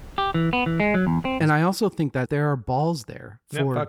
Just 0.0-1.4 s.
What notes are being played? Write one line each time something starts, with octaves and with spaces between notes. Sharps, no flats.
G4
E3
B3
E3
G#3
F#3
E2
C4